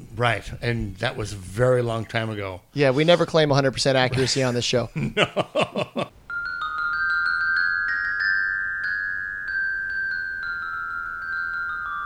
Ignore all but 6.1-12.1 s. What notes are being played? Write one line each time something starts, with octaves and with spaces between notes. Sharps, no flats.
F6
F#6
D#6
F6
G6
F6
F#6
G6
F#6 G#6
G#6 A#6
G#6 A#6
G6 A6
F#6 G#6
G6
G6
F#6
F6
E6
F6
F6
F#6
G6
F6
F#6
F6
D#6
D6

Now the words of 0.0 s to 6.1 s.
Right, and that was a very long time ago. Yeah, we never claim 100% accuracy on this show.